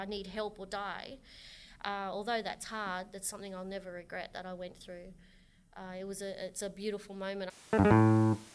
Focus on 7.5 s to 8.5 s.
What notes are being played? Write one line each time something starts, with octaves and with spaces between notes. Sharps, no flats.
A3
G2
G#3
A2